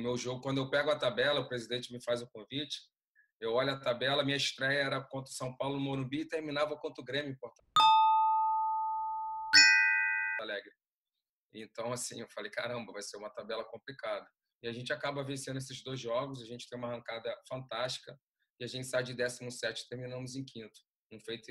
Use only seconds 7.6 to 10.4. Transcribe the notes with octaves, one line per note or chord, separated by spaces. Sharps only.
A5 D#6
F#6 G6 A#6 B6 D#7